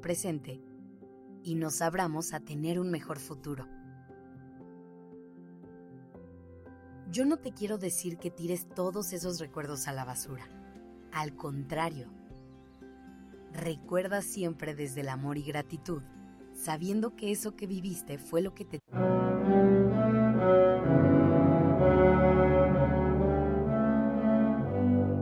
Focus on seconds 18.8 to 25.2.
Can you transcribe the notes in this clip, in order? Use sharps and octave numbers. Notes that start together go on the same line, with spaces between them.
C#2 B2 F#3
G3
C#2 B2 A3
F#3
G1 F#2 C#3 E3
D2 C#3 F#3
D2 C#3 F#3
G3
C#2 C#3 A3
A3
G1 G2 B3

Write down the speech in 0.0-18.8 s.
presente y nos abramos a tener un mejor futuro. Yo no te quiero decir que tires todos esos recuerdos a la basura. Al contrario, Recuerda siempre desde el amor y gratitud, sabiendo que eso que viviste fue lo que te